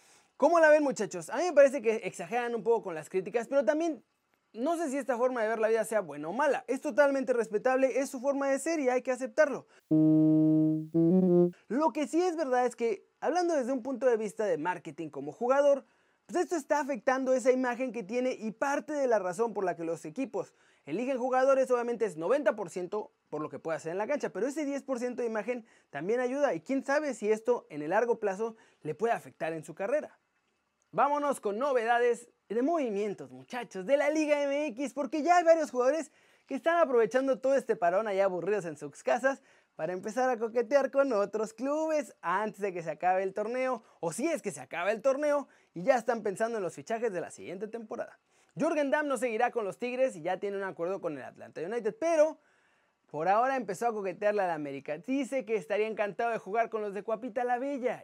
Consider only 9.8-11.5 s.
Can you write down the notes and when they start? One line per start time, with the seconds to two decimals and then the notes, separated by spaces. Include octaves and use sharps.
9.91 D#3
10.94 E3
11.11 F#3
11.22 F#3
11.28 F3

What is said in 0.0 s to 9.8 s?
¿Cómo la ven muchachos? A mí me parece que exageran un poco con las críticas, pero también no sé si esta forma de ver la vida sea buena o mala. Es totalmente respetable, es su forma de ser y hay que aceptarlo.